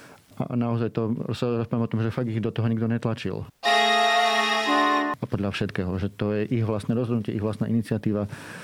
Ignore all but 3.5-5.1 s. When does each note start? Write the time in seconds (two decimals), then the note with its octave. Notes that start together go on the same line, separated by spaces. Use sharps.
3.64 A3 G#4 F5 A#6
4.65 D4 F#4 C6